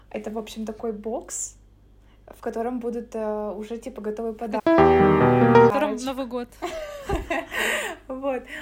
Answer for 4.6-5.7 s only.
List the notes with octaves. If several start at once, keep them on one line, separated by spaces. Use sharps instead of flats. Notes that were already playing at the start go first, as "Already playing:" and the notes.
E4
E2 G4
D#3 G3
B2
A#3
A#4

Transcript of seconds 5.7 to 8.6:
В котором Новый год. Вот.